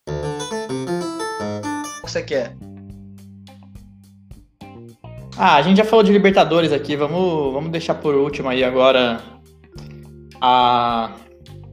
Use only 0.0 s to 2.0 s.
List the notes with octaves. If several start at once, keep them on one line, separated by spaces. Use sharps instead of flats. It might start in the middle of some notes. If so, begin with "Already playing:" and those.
D2
D3
B4
A3
C3
F3
E4
A4
G#2
D4
D5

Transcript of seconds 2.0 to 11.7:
que você quer? Ah, a gente já falou de Libertadores aqui. Vamos, vamos deixar por último aí agora a,